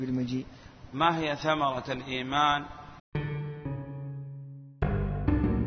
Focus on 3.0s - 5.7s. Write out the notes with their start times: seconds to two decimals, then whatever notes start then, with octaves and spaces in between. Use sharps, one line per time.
3.15 D3
3.65 C#3
4.82 G1
5.28 C2 F#2 D4
5.43 C2 A2 F#3 A#3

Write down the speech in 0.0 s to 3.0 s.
بالمجيء. ما هي ثمرة الإيمان